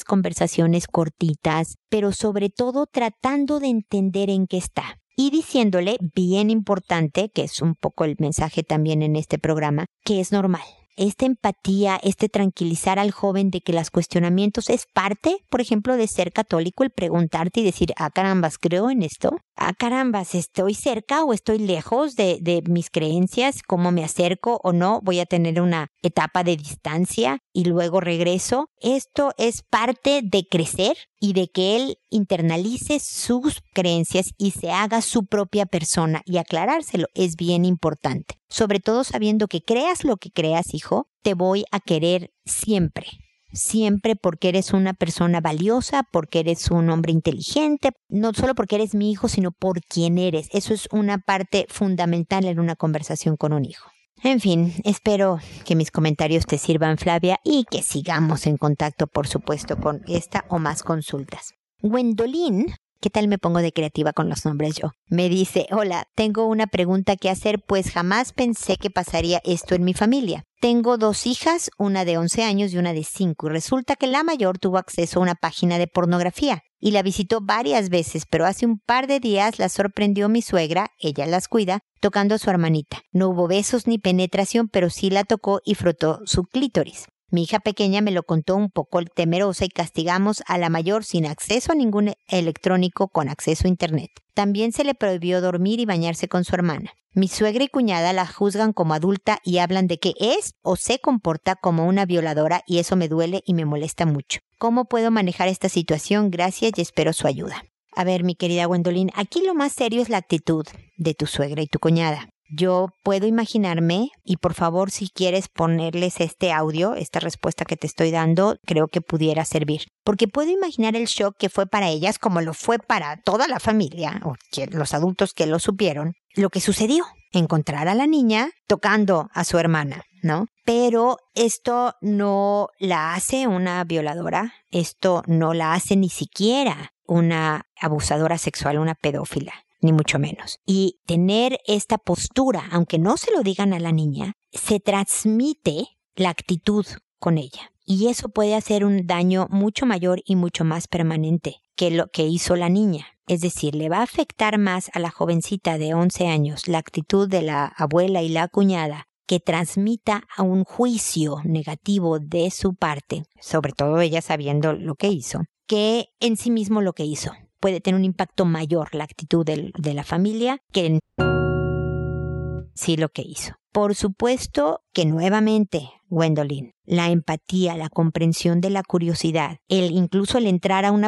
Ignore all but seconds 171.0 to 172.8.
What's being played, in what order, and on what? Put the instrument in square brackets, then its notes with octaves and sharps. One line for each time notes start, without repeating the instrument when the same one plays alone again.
[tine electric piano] D#2 B2 D#3 F#4 C#5 F6